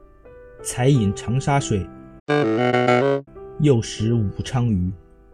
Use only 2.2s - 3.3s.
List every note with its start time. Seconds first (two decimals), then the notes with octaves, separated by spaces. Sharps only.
2.29 D3
2.44 A2
2.58 B2
2.73 B2
2.87 B2
3.02 C#3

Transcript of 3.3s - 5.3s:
又食武昌鱼。”